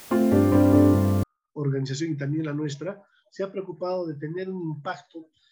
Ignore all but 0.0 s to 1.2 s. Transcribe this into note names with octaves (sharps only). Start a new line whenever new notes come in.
A3 C4 F4
G2 D4 G4
G2 G3 C4
G2 A3 D4
G2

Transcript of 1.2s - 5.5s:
organización y también la nuestra, se ha preocupado de tener un impacto